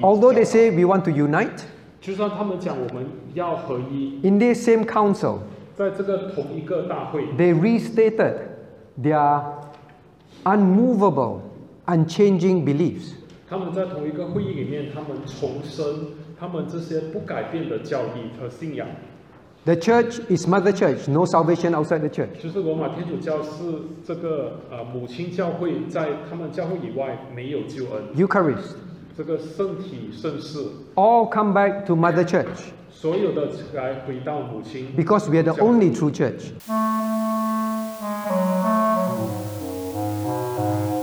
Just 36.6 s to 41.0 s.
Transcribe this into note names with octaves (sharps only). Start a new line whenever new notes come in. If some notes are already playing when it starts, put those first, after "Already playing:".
A3
A3
G#3
G#3
F#3
A3
F#3
B2
A2
G#2
F#2
G#2
B2
G#2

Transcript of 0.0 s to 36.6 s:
Although they 教导 say we want to unite, 就算他们讲我们要合一， in this same council, 在这个同一个大会， they restated their unmovable, unchanging beliefs. 他们在同一个会议里面，他们重申他们这些不改变的教义和信仰。The church is mother church, no salvation outside the church. 就是罗马天主教是这个呃母亲教会，在他们教会以外没有救恩。Eucharist. 这个圣体圣事，All come back to mother church 所有的来回到母亲， because we are the only true church.